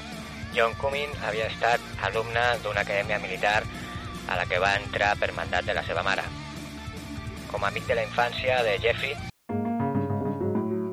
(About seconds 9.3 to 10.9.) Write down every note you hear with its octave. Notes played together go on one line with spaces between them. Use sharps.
G#2 A#3
A#3
C#3
G2 C#3
G#2 C#3
G#2
G2 C#3
G#2 F#3
A2
F#3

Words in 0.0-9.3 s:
John Cumming havia estat alumne d'una acadèmia militar a la que va entrar per mandat de la seva mare. Com a amic de la infància de Jeffrey,